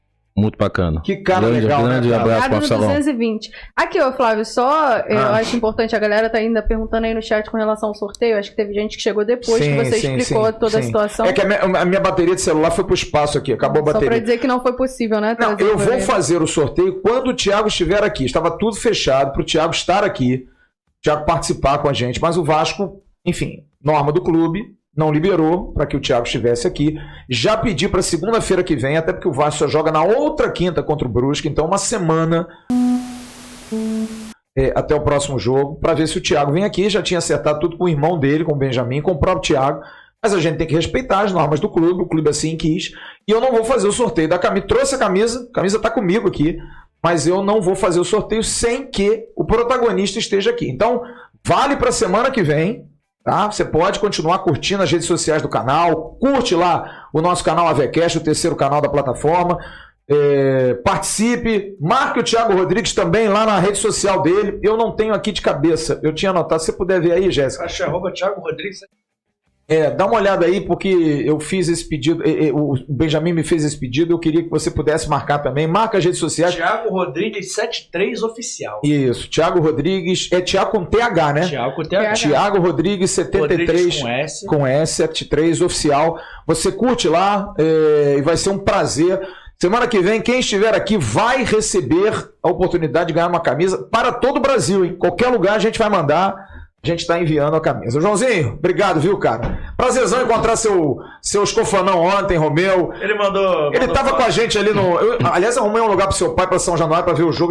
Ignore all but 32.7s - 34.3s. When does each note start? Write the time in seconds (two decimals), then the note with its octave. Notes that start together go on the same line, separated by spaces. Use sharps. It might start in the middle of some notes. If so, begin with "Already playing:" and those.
Already playing: B3
33.71 A3